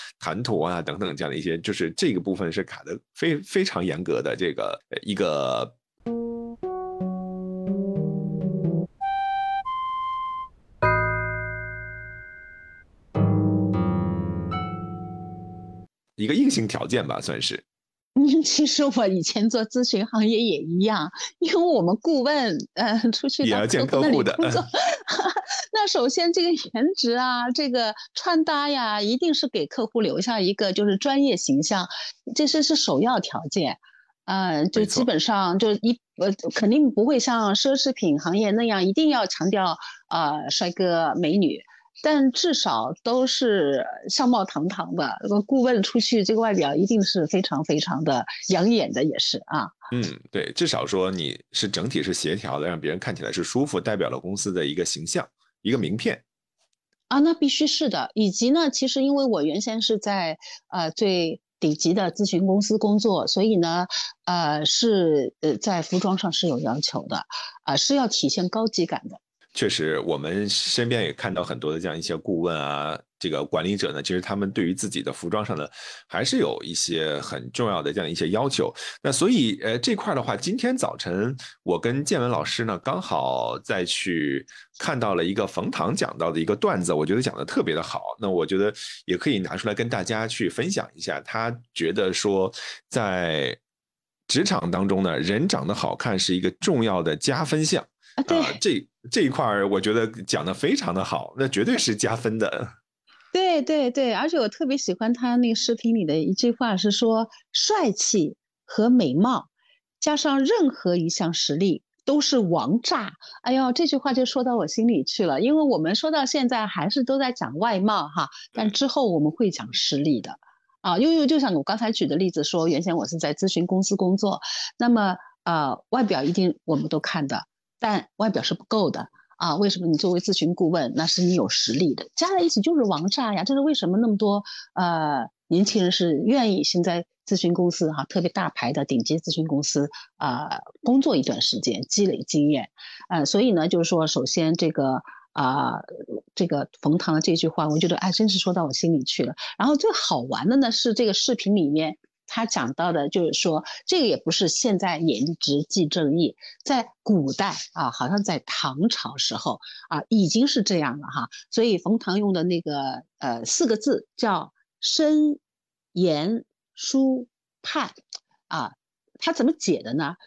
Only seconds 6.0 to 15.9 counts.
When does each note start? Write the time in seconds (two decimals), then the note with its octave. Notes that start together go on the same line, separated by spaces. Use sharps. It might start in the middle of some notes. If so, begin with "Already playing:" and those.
6.06 A#3
6.63 F#4
7.01 F#3
7.67 G3
7.96 D#3
8.41 F#3
8.64 E3
9.01 G5
9.65 C6
10.82 A1 F#4 D#5 B5 F#6 G6 C7
13.14 G#2 D#3 E3 F#3 G3
13.73 F2
14.51 F#5 E6